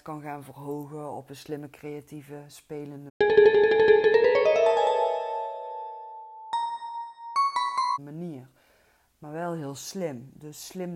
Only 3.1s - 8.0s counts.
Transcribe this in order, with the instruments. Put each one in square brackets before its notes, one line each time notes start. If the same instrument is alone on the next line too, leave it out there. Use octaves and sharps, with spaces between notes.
[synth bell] G#4
A4
G#4
A4
G#4
A4
G#4
A4
G#4
A4
A#4
B4
C#5
D#5
E5
A5
G#5
A5
A#5
C#6
B5
C6